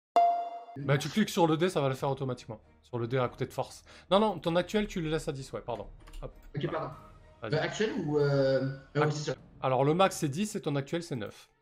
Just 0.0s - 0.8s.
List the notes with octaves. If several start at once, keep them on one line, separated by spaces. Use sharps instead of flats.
F5